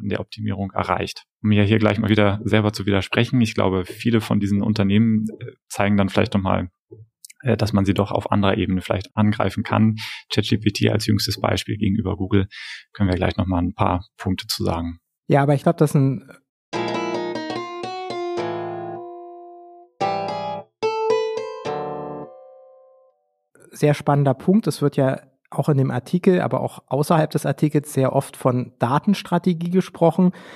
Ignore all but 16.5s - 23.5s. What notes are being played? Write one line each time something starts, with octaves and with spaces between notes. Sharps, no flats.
A#2 F3 G#3 E4
D#4
E4
D#4
D#4
F#4
F4
F#4
F4
A2 E3 G#3
G#2 E3 G3 G4
G#4
A4
B4
C5
D#2 D3 F#3